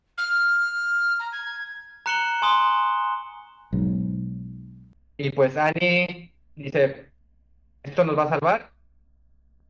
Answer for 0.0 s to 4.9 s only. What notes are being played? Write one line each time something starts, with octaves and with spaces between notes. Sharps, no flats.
F6
A#5
G#6
A#5 F#6 C#7 E7 F#7 G7
G#5 C6 C#6 D#6 E7 G7
B1 G#2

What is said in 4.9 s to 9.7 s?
Y pues Annie dice, esto nos va a salvar.